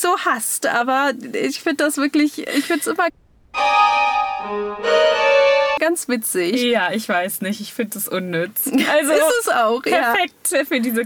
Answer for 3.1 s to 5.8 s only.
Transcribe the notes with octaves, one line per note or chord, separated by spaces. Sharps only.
D5 G5 G#5 A#5 D#6
G#3
A#4 B4 C#5 D#5 F#6
C#5 D5 A5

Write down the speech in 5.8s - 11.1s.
ganz witzig. Ja, ich weiß nicht. Ich finde es unnütz. Also ist es auch, ja. perfekt für diese